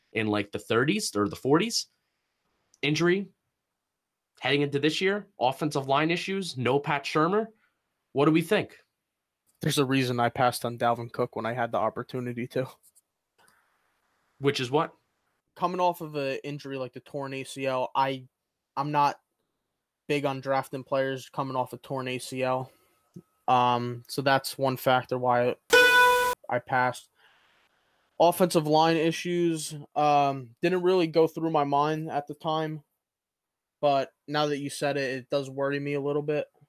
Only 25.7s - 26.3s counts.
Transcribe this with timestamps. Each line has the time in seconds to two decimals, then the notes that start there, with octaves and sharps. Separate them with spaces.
25.73 B4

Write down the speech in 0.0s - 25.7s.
in like the 30s or the 40s. Injury heading into this year, offensive line issues, no Pat Shurmur. What do we think? There's a reason I passed on Dalvin Cook when I had the opportunity to. Which is what? Coming off of an injury like the torn ACL, I I'm not big on drafting players coming off a torn ACL. Um, so that's one factor why